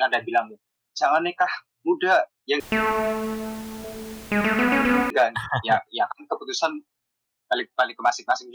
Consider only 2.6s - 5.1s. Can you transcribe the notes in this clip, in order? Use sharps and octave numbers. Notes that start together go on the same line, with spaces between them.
A3
G#3
A3
B3
C#4
B3